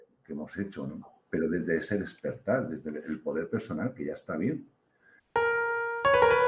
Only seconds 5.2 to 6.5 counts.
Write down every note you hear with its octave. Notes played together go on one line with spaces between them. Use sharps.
A#4
C#5
B4
A#4
B4